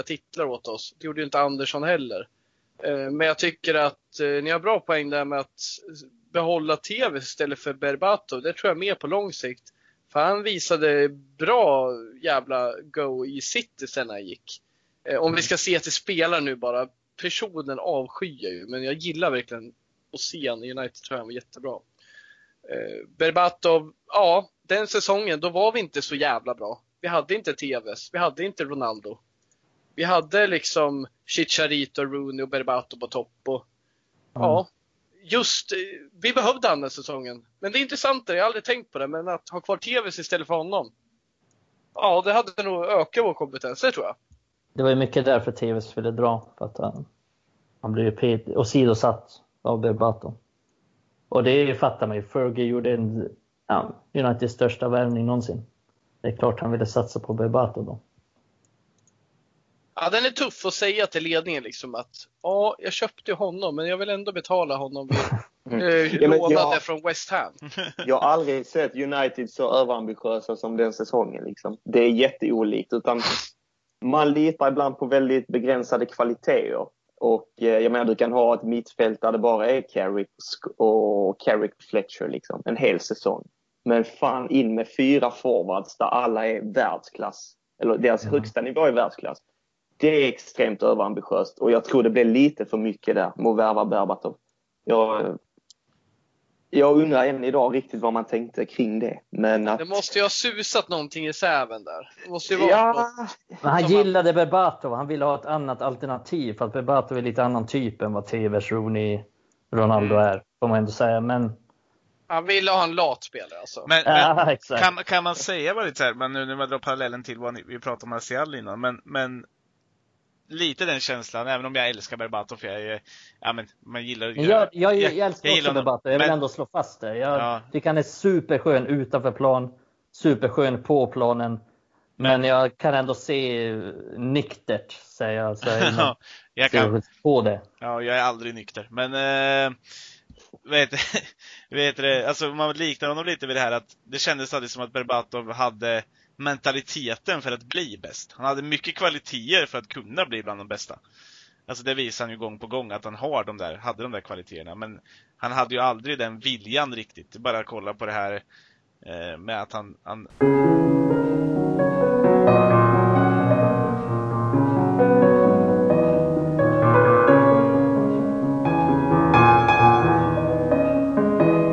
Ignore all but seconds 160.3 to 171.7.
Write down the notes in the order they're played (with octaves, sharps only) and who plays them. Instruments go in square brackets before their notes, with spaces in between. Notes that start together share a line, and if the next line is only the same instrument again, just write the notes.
[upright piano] C#3 G#4
E3
C#3
D#3 A#4
D#3
F#3
C#3 C#5
B3
F#3
A#2 D#5
A#2
F#3
C#4 F#5
B2
D#5
A#3
A#3
A#2
A#2
C#3
F#3
B3
F#3 C#5
G#2
B3
E2 D#5
D#3
D#3
A#2 C#5
A#2
B4
A#2
C#3 C#5
A#3
C#3
G#3
G#3
C#3
E2 G#5
C#3
E2
A#2 G#5
A#2
G#5
A#2
F#5
E2
D#3
D#5
B3
C#4 D#5
C#4
G#3
E3 D#5